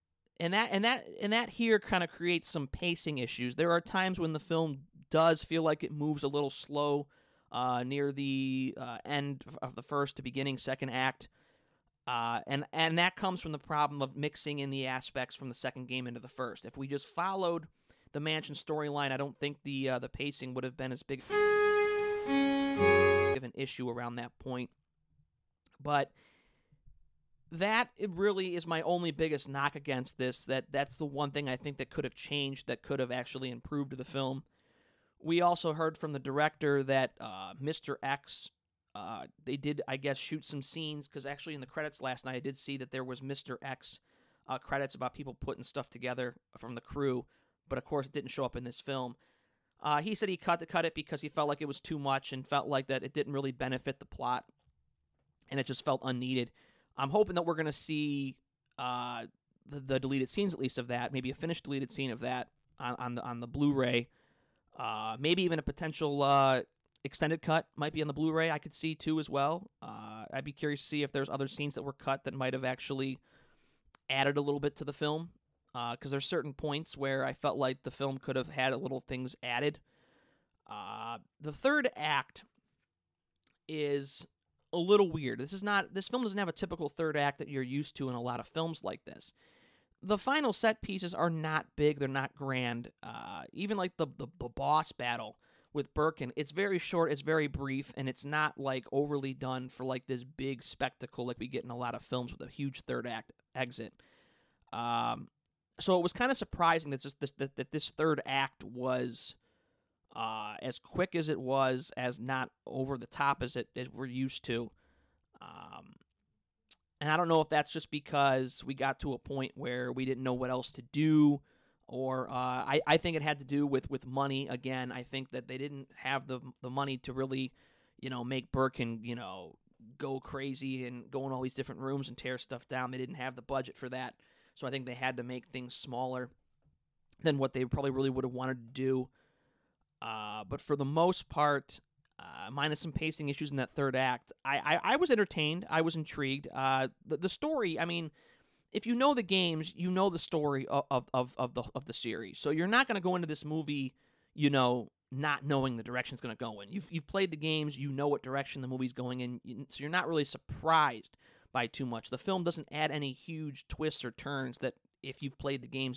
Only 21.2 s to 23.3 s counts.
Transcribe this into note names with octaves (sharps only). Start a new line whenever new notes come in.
G#4
C#4
F#2 G#4 C#5